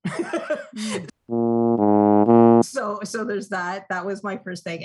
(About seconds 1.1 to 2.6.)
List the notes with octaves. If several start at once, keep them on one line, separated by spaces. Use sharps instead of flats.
A#2
G#2
A#2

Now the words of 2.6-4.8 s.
So so there's that. That was my first thing.